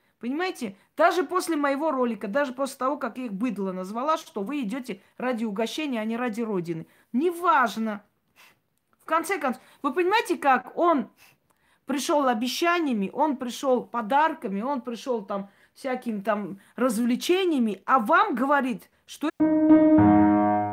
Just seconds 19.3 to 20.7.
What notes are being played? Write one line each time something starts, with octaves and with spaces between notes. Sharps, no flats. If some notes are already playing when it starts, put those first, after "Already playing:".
D#4
D#4
G#2